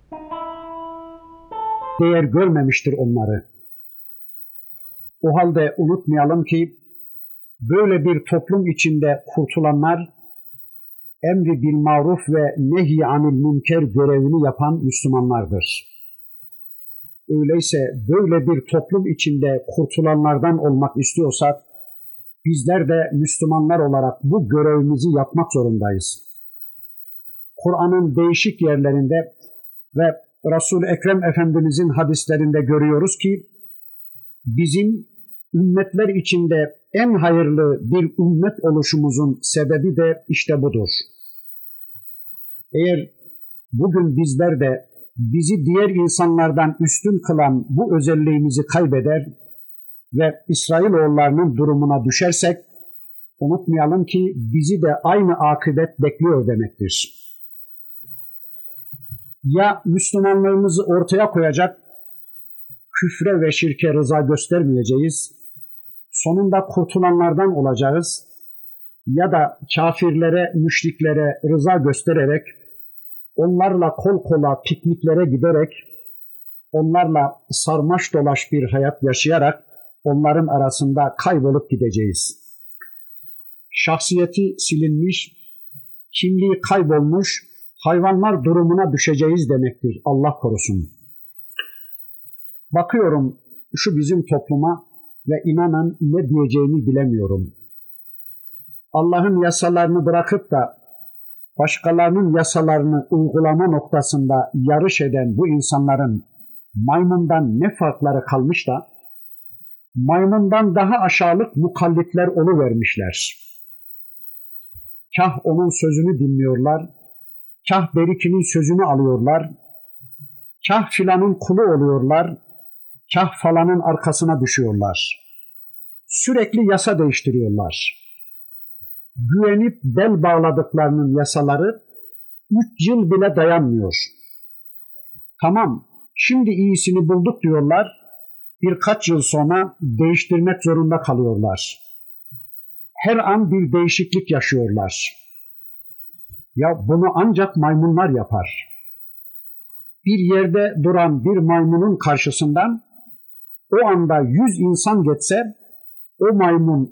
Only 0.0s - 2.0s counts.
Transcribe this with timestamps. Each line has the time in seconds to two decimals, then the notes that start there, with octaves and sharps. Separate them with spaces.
0.12 D#4
0.31 E4
1.51 A4
1.81 C5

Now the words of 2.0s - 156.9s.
değer görmemiştir onları. O halde unutmayalım ki böyle bir toplum içinde kurtulanlar emri bil maruf ve nehy anil münker görevini yapan Müslümanlardır. Öyleyse böyle bir toplum içinde kurtulanlardan olmak istiyorsak bizler de Müslümanlar olarak bu görevimizi yapmak zorundayız. Kur'an'ın değişik yerlerinde ve Resul Ekrem Efendimizin hadislerinde görüyoruz ki bizim ümmetler içinde en hayırlı bir ümmet oluşumuzun sebebi de işte budur. Eğer bugün bizler de bizi diğer insanlardan üstün kılan bu özelliğimizi kaybeder ve İsrailoğullarının durumuna düşersek unutmayalım ki bizi de aynı akıbet bekliyor demektir. Ya Müslümanlığımızı ortaya koyacak, küfre ve şirke rıza göstermeyeceğiz, sonunda kurtulanlardan olacağız ya da kafirlere, müşriklere rıza göstererek onlarla kol kola pikniklere giderek, onlarla sarmaş dolaş bir hayat yaşayarak onların arasında kaybolup gideceğiz. Şahsiyeti silinmiş, kimliği kaybolmuş, hayvanlar durumuna düşeceğiz demektir. Allah korusun. Bakıyorum şu bizim topluma ve inanın ne diyeceğimi bilemiyorum. Allah'ın yasalarını bırakıp da başkalarının yasalarını uygulama noktasında yarış eden bu insanların maymundan ne farkları kalmış da maymundan daha aşağılık mukallitler onu vermişler. Kah onun sözünü dinliyorlar, kah berikinin sözünü alıyorlar, kah filanın kulu oluyorlar, kah falanın arkasına düşüyorlar. Sürekli yasa değiştiriyorlar güvenip bel bağladıklarının yasaları üç yıl bile dayanmıyor. Tamam, şimdi iyisini bulduk diyorlar, birkaç yıl sonra değiştirmek zorunda kalıyorlar. Her an bir değişiklik yaşıyorlar. Ya bunu ancak maymunlar yapar. Bir yerde duran bir maymunun karşısından o anda yüz insan geçse o maymun